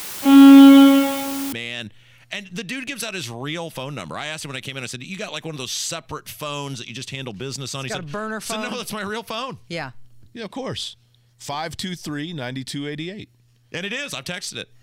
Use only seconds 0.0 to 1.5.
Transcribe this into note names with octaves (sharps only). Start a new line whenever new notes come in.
C#4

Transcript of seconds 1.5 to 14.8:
man. And the dude gives out his real phone number. I asked him when I came in. I said, "You got like one of those separate phones that you just handle business on?" He's he got said, a burner phone. said, no, that's my real phone. yeah. yeah, of course. 523 9288. And it is. I've texted it.